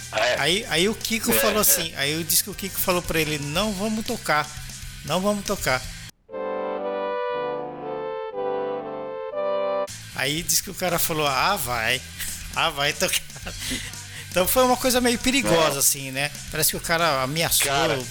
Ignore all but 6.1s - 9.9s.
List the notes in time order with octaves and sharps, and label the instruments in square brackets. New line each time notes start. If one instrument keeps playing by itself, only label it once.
[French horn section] A2 G3 B3 D4 A4 C5
B4 D5
D2 D3 F3 B3
A4 C5
G2 D3 A3 C4 G4 B4
A4 C5
C3 G3 C4 B4 D5